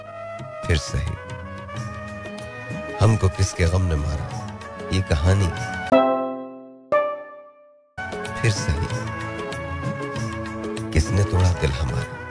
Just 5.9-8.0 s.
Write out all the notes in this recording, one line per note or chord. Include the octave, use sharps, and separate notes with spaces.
C4 E5
D5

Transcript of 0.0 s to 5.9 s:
फिर सही हमको किसके गम ने मारा? ये कहानी